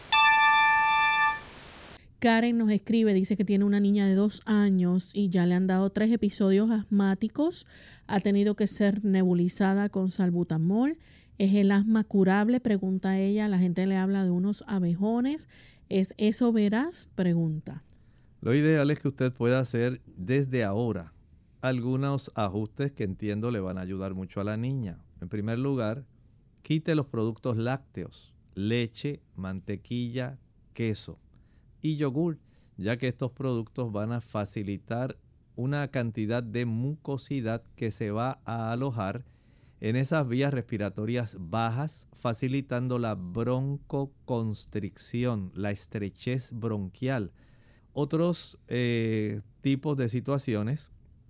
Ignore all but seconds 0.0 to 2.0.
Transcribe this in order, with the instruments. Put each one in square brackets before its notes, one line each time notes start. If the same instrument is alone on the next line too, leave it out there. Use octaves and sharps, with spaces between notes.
[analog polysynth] A5 D6